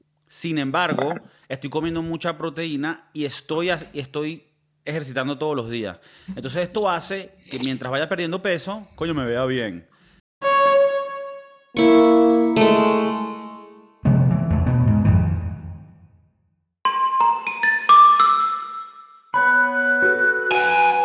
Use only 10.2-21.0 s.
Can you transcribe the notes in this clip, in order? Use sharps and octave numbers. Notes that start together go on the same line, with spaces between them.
C#5
A#3 E4 C#6
G#3 A3
C3 F3 G#3 B3
E3
E2 A3
B2 B3
G#2
F2 D#3 E3
C6
A#5
D#7
A6
D6
E6
B3 C#5 B5 F#6
F#4 A4 B4
B4 F#5 G#5